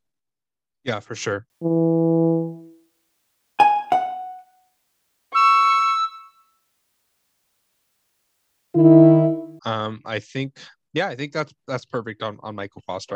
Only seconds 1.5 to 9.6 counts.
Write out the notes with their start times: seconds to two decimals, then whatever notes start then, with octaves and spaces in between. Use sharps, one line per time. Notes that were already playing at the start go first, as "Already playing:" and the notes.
1.63 E3
3.60 G#5
3.92 F#5
5.34 C#6 E6
8.76 D#3 E4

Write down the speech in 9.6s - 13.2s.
Um, I think yeah, I think that's that's perfect on on Michael Foster.